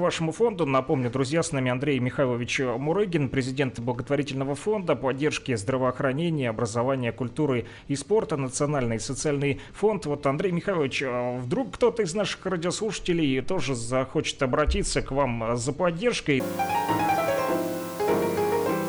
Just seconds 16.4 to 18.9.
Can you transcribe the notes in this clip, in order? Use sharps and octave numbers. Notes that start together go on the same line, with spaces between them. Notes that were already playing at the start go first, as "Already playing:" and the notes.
Already playing: G2 F3 C4 C#5
G5
G#5
A#5
A#1 G#2 E3 A#5
G#5
G5
E5
C#5
C5
G#2 F3 C4 E4
G#4
G1 G2 F3 G#3 E4 A#4
A#4
G#4
A#4
E3 G3 C5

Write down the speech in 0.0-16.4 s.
вашему фонду. Напомню, друзья, с нами Андрей Михайлович Мурыгин, президент благотворительного фонда поддержки здравоохранения, образования, культуры и спорта, Национальный социальный фонд. Вот, Андрей Михайлович, э, вдруг кто-то из наших радиослушателей тоже захочет обратиться к вам за поддержкой,